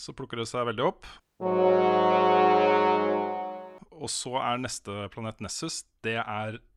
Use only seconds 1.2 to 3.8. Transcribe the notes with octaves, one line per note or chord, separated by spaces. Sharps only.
G#2 F#3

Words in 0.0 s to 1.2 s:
Så plukker det seg veldig opp.